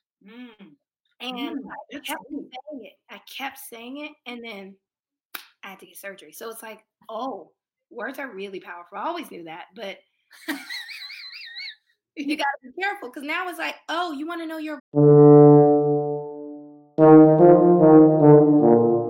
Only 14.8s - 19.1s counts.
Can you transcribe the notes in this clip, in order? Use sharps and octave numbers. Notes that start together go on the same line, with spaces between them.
D3
D#3
F3
D#3
D3
A#2